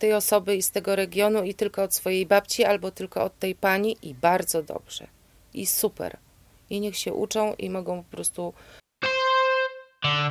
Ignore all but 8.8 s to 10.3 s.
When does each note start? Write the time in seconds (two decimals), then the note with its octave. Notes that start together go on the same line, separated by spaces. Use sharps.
9.03 C5 C6
10.04 D3